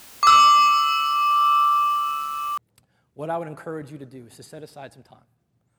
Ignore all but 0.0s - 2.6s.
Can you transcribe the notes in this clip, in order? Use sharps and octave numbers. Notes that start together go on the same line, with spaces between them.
D6 E6